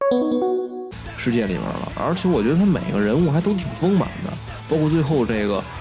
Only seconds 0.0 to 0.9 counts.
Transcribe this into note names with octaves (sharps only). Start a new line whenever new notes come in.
C#5
B3
D#4
B3
F#4